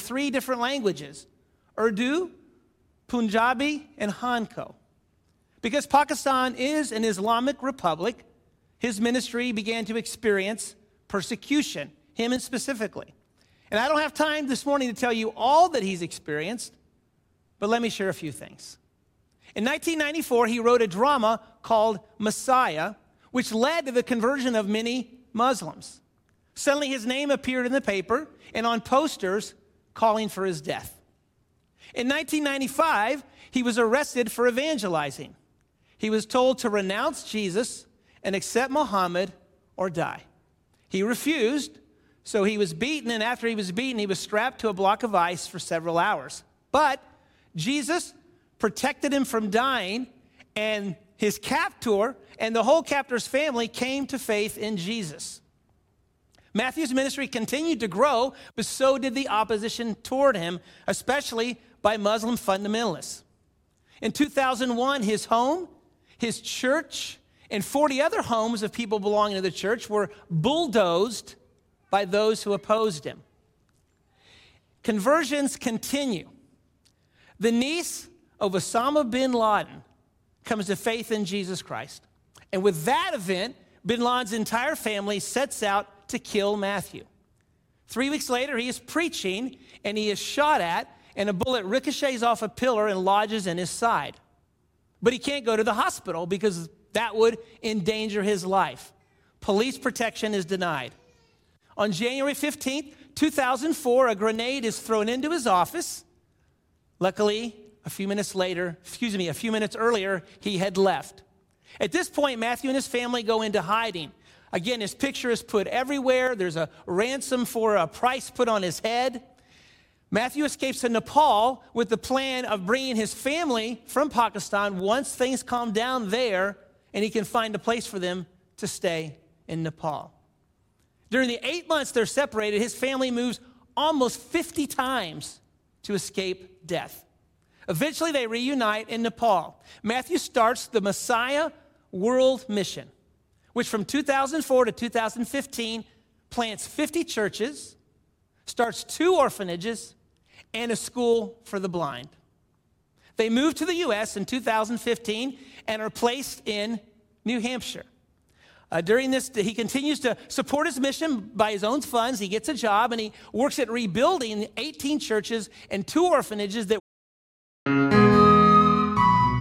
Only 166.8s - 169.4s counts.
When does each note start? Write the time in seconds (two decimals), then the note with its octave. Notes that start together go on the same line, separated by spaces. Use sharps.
167.66 C#3
167.91 B1 G#3 B3 G#4
168.12 E2 D#6
168.97 A#1 B5 C#6
169.20 C2 B2